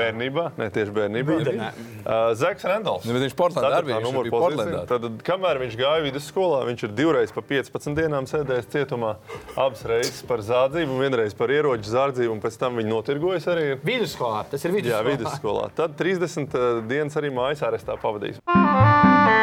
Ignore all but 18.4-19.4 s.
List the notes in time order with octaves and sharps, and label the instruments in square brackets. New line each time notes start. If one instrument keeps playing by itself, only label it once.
[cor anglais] F4
[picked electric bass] G3 C4
[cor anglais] D4
C4
[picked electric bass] A2 [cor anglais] D4
[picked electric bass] G3 C4
[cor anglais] A3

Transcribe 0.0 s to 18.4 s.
bērnībā. Ne tieši bērnībā. Uh, Zeks Rendals. Nu, bet viņš Portlandā arī bija. Portlandā. Tad, kamēr viņš gāja vidusskolā, viņš ir divreiz pa 15 dienām sēdējis cietumā. Abas reizes par zādzību, vienreiz par ieroču zādzību, un pēc tam viņi notirgojas arī. Vidusskolā, tas ir Jā, vidusskolā. vidusskolā. Tad 30 dienas arī mājas arestā pavadījis.